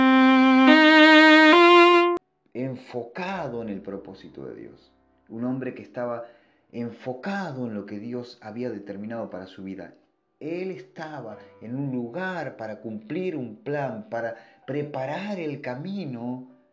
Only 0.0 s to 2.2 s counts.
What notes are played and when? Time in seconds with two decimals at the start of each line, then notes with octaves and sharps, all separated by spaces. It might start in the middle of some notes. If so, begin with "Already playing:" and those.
Already playing: C4
0.68 D#4
1.52 F4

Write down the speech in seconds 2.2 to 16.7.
enfocado en el propósito de Dios, un hombre que estaba enfocado en lo que Dios había determinado para su vida. Él estaba en un lugar para cumplir un plan, para preparar el camino